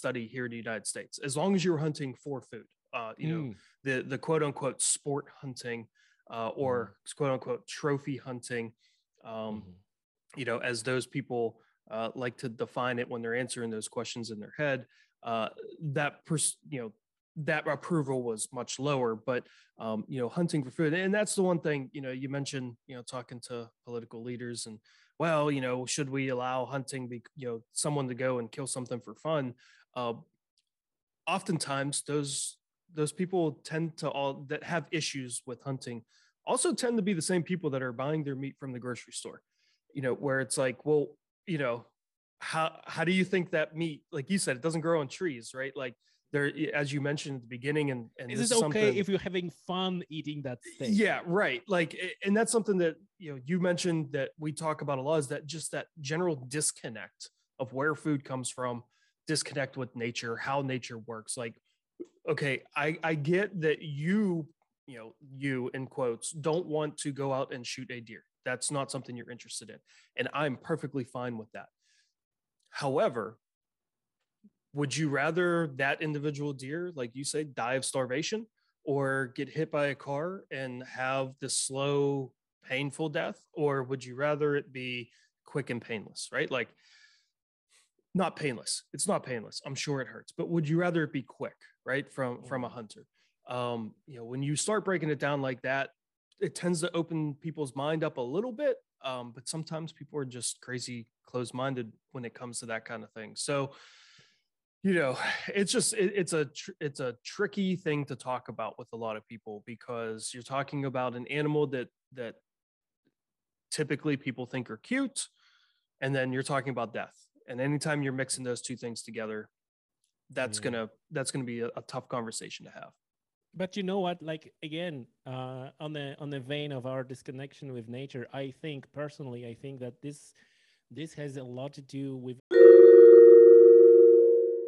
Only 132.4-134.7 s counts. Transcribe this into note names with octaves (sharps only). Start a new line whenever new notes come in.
F4 F#4 A#4 C5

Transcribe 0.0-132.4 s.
study here in the United States. As long as you're hunting for food, uh, you mm. know, the, the quote unquote sport hunting uh, or mm. quote unquote trophy hunting. Um, mm-hmm you know, as those people uh, like to define it when they're answering those questions in their head, uh, that pers- you know that approval was much lower. But um, you know, hunting for food, and that's the one thing you know you mentioned you know talking to political leaders and well, you know, should we allow hunting, be, you know, someone to go and kill something for fun? Uh, oftentimes, those those people tend to all that have issues with hunting also tend to be the same people that are buying their meat from the grocery store you know, where it's like, well, you know, how how do you think that meat, like you said, it doesn't grow on trees, right? Like there, as you mentioned at the beginning, and and is it okay if you're having fun eating that steak? Yeah, right. Like, and that's something that you know you mentioned that we talk about a lot is that just that general disconnect of where food comes from, disconnect with nature, how nature works. Like, okay, I I get that you you know you in quotes don't want to go out and shoot a deer that's not something you're interested in. And I'm perfectly fine with that. However, would you rather that individual deer, like you say, die of starvation or get hit by a car and have the slow, painful death? Or would you rather it be quick and painless, right? Like, not painless. It's not painless. I'm sure it hurts, but would you rather it be quick, right? From from a mm-hmm. hunter. Um, you know, when you start breaking it down like that, it tends to open people's mind up a little bit um, but sometimes people are just crazy closed-minded when it comes to that kind of thing so you know it's just it, it's a tr- it's a tricky thing to talk about with a lot of people because you're talking about an animal that that typically people think are cute and then you're talking about death. And anytime you're mixing those two things together that's yeah. gonna that's gonna be a, a tough conversation to have. But you know what? Like again uh, on the on the vein of our disconnection with nature i think personally i think that this this has a lot to do with